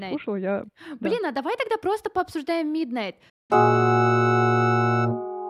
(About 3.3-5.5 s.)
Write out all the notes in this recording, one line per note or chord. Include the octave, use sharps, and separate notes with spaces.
A#2 G#3 F#4 F#5 E6